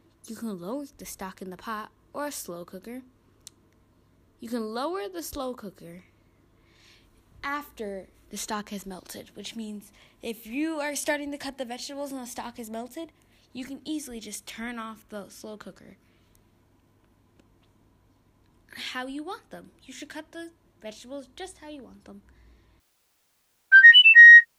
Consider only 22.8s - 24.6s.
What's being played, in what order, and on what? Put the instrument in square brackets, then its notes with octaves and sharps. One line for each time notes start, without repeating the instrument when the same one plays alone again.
[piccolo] G6
A#6
F#7
E7
A#6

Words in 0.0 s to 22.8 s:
You can lower the stock in the pot or a slow cooker. You can lower the slow cooker after the stock has melted, which means if you are starting to cut the vegetables and the stock is melted, you can easily just turn off the slow cooker. How you want them. You should cut the vegetables just how you want them.